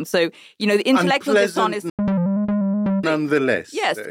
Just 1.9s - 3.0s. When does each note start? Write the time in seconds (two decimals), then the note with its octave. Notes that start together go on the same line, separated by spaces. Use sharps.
1.99 G#3
2.08 G3
2.17 F3
2.26 G3
2.36 G#3
2.48 G#3
2.61 G3
2.74 G#3
2.86 G3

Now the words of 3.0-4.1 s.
Nonetheless, yes, though.